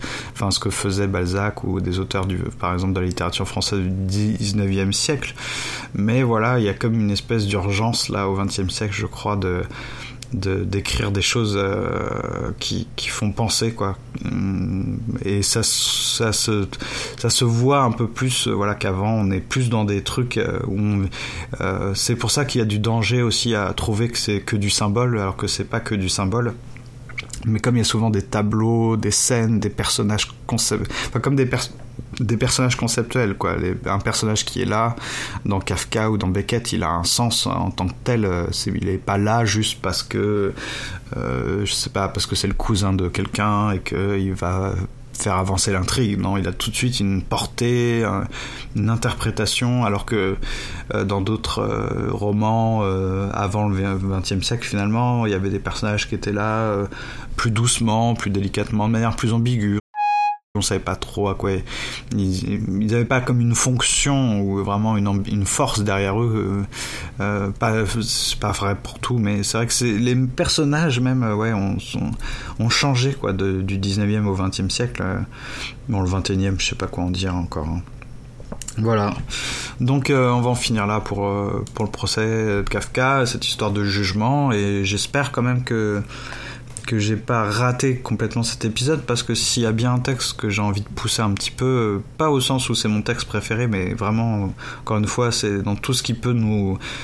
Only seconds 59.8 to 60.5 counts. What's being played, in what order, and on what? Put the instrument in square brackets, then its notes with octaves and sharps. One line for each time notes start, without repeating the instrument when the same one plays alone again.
[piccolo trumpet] G#5